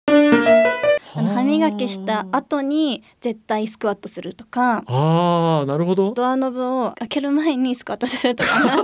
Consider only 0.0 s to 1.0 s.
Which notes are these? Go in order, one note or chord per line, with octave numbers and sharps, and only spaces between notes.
D4
A#3
E5
B4
D5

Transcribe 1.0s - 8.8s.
あの歯磨きした後に絶対スクワットするとかあーなるほど。ドアノブを開ける前にスクワットするとか